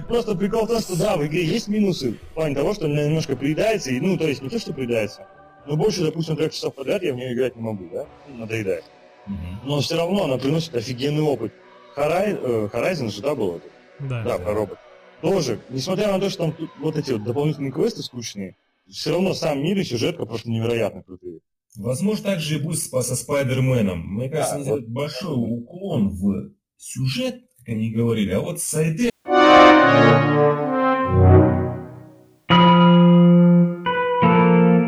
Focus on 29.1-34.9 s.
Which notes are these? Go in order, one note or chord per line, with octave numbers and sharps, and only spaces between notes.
C4 D#4 F4 F#4 D5 F#5
A#2 D3 C#4 C#5 D#5
D3
C4
F#2 B2 D#3 F#3
F3 G#4 B5 F6
B4
F3 A#3 A4